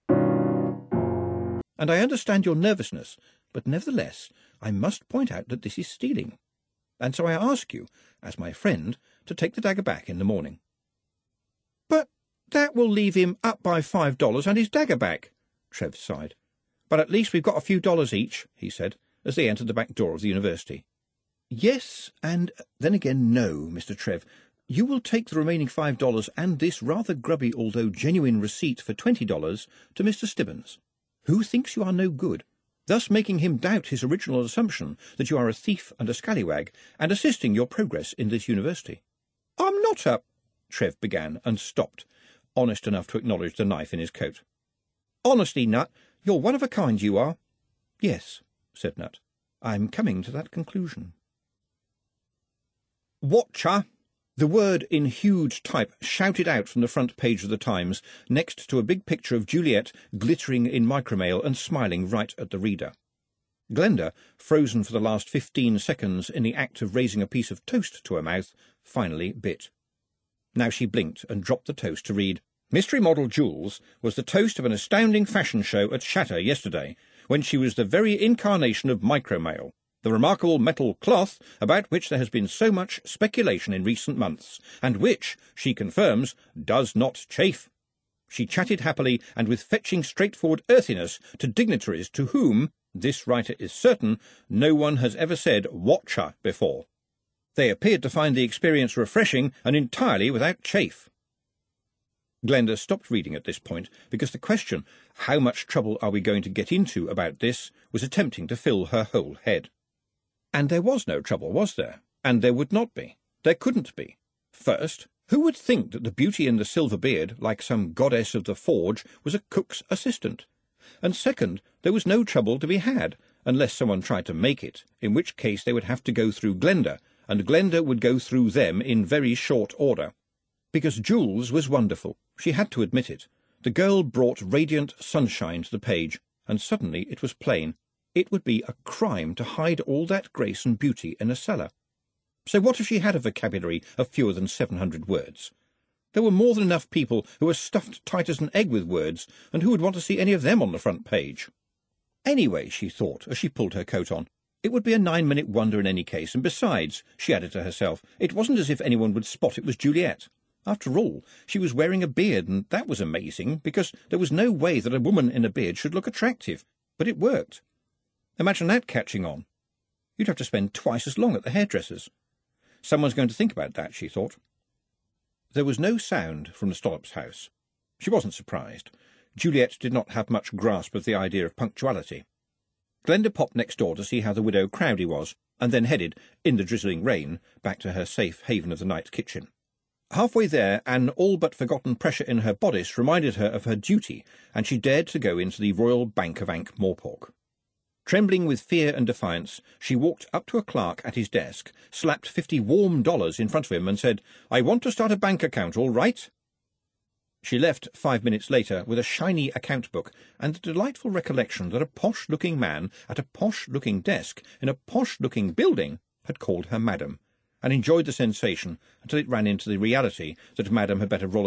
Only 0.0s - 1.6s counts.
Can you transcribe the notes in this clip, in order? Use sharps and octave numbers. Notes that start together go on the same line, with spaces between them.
G2 B2 D#3 C#4 D4 F4
F#1 F#2 A#2